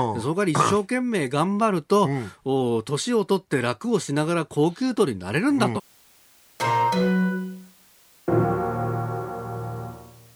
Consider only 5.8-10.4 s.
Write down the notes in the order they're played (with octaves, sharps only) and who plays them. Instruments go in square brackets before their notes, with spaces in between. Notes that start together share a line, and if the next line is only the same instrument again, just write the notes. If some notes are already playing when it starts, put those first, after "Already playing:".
[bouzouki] A#2 C5 A#5
[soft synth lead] F#3 [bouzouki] B4
[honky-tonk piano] D#2 A#2 F3 F#3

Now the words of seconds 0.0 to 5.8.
そこから一生懸命頑張ると、ん。お年を取って楽をしながら高級取りになれるんだと。